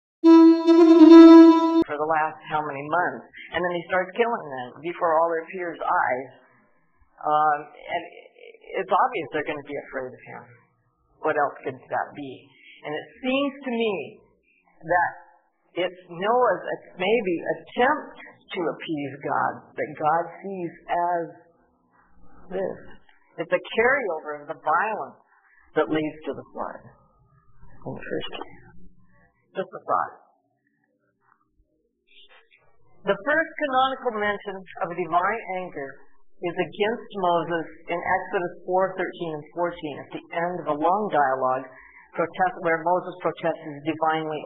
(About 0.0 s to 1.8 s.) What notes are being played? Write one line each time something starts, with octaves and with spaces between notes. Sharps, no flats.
E4
E4
F4
E4
D#4
E4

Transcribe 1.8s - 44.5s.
for the last how many months? And then he starts killing them before all their peers' eyes. Um, and it's obvious they're going to be afraid of him. What else could that be? And it seems to me that it's Noah's maybe attempt to appease God that God sees as this. It's a carryover of the violence that leads to the flood in the first. Just a thought. The first canonical mention of a divine anger is against Moses in Exodus 4:13 and 14 at the end of a long dialogue protest, where Moses protests his divinely